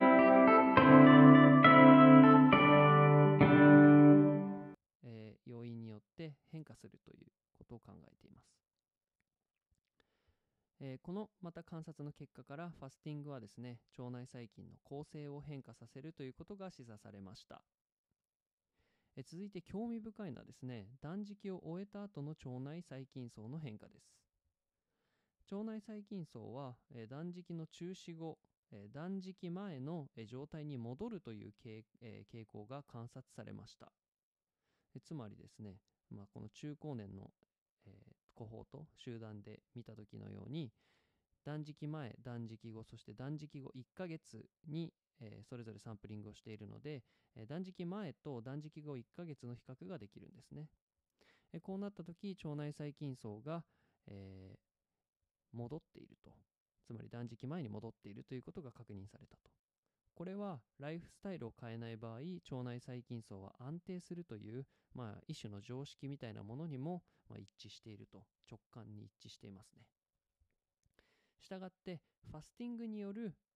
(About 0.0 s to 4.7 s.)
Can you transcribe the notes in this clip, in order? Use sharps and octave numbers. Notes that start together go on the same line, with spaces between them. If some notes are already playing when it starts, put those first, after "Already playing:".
Already playing: G3 C4 E4
G4
A4
D3 C4 E4 C5
D5
D5
D3 C4 E4 E5
E5
A4
D3 G3 D4 D5
D3 G3 D4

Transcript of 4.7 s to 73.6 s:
えー、要因によって変化するということを考えています。えー、このまた観察の結果からファスティングはですね腸内細菌の構成を変化させるということが示唆されました。え続いて興味深いのはですね断食を終えた後の腸内細菌層の変化です。腸内細菌層は、え断食の中止後、え断食前の、え状態に戻るという傾,、え傾向が観察されました、つまりですね、まあ、この中高年の、えコホート集団で見た時のように 断食前断食後そして断食後1ヶ月に、えそれぞれサンプリングをしているので、え断食前と断食後1ヶ月の比較ができるんですね、えこうなった時腸内細菌層が、え戻っていると。つまり断食前に戻っているということが確認されたと。これはライフスタイルを変えない場合腸内細菌層は安定するという、まあ、一種の常識みたいなものにも、まあ、一致していると。直感に一致していますね。したがってファスティングによる